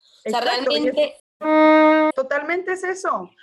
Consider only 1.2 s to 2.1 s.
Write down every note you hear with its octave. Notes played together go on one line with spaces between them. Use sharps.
D#4